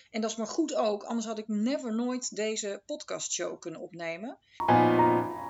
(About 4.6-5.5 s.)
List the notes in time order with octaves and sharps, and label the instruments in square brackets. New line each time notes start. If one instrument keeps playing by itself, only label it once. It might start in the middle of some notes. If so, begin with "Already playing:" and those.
Already playing: [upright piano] A#5 B5 C#6
[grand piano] A#2 F3 B3 D#4 [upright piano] G#5
[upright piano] B5
A#5